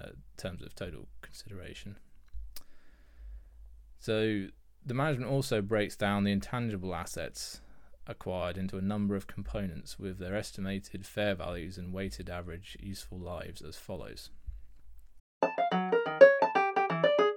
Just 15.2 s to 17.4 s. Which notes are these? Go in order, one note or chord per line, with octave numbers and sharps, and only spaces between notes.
A5
F5
F#3
A#4
D#3
C#5
A5
G4
G4
E3
D5
G#4